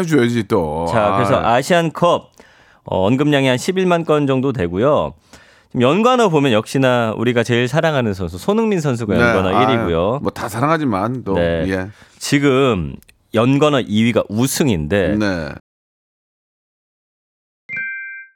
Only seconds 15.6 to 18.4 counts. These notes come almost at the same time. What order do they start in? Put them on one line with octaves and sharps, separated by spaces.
C7 D7 G6